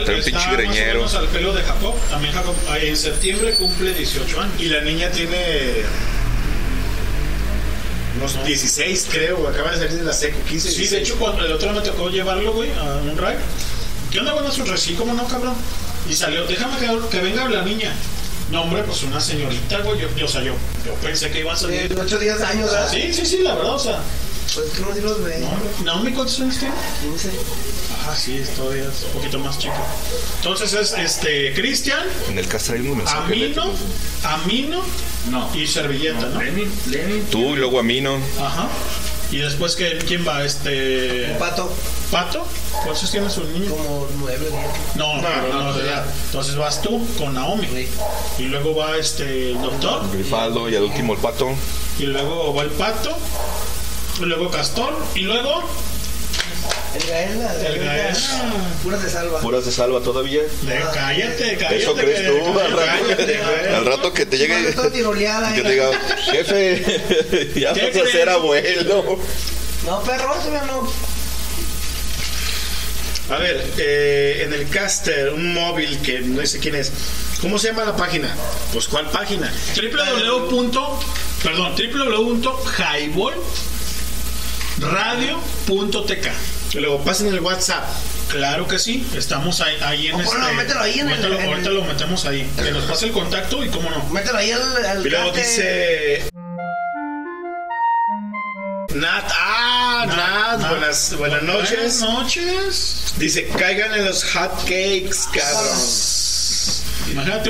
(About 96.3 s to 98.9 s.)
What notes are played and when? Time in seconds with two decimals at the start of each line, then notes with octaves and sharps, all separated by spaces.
96.32 F3
96.58 F5
96.95 D4
97.25 F4
97.43 F5
97.70 A#5
98.09 G#3
98.34 C6
98.55 G3